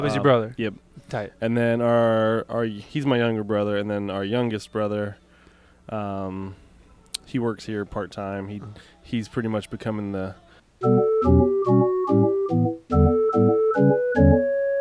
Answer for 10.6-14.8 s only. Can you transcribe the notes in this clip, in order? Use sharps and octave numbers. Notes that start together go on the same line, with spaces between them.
B2 G3 B3 A4
E2 B2 F#3 C#4 G4
B2 G3 C#4 F#4
A2 G3 C#4 G4
A2 E3 B3
E2 D3 G3 B3 A4
A2 G3 B3 A4
C#3 G3 C#4 B4
E2 D3 G3 C#4 C#5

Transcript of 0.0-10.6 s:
is your Uh, brother. Yep. Tight. And then our our he's my younger brother, and then our youngest brother, um, he works here part time. He he's pretty much becoming the